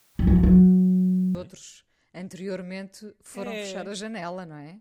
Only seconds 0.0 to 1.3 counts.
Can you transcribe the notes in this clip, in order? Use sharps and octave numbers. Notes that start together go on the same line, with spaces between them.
G3
F#3
F3
F#3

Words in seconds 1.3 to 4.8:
outros anteriormente foram é. fechar a janela, não é?